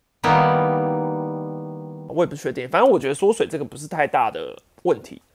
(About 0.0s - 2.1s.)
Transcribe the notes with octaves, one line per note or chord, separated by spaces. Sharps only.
D#3 G3 A#3 B3 D#4 E4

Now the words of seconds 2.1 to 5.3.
我也不确定，反正我觉得缩水这个不是太大的问题。